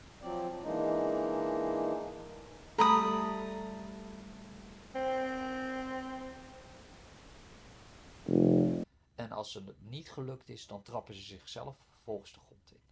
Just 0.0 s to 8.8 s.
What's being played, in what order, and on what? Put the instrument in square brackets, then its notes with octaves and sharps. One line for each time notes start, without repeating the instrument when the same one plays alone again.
[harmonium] F3 F#3 C4 D5
E3 G#3 A#3 D4 D#4
[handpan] G3 A3 A4 [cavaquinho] A#5 B5 D#6
[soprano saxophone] C4
[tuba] F1